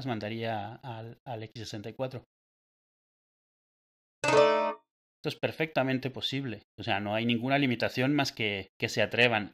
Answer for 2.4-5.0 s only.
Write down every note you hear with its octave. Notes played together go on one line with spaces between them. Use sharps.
A3 D4 D#4 D5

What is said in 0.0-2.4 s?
mandaría al, al X64.